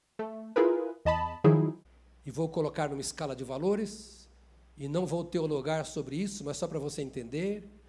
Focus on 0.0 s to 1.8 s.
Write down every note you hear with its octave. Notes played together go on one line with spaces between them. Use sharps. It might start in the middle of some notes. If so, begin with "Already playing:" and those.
A3
E4 F4 G#4 A#4 B4
E2 D#5 A5 B5
D#3 F3 F#3 D#4 E4 G#4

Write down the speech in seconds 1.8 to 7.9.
e vou colocar numa escala de valores, e não vou teologar sobre isso, mas só para você entender: